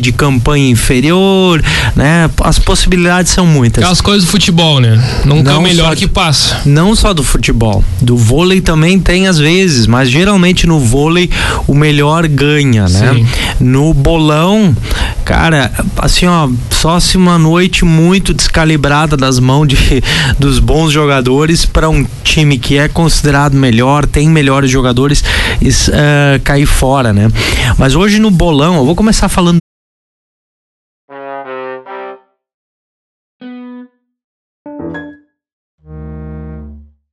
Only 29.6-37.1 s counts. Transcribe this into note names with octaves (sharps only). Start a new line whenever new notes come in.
C#3
C3
C3 G3
B3
D4
E2 E3
G#6
D2 D#3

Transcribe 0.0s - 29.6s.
de campanha inferior, né? As possibilidades são muitas. As coisas do futebol, né? Nunca não é o melhor que passa. Não só do futebol, do vôlei também tem às vezes, mas geralmente no vôlei o melhor ganha, né? Sim. No bolão, cara, assim ó, só se uma noite muito descalibrada calibrada das mãos de, dos bons jogadores para um time que é considerado melhor, tem melhores jogadores, uh, cair fora, né? Mas hoje no bolão, eu vou começar falando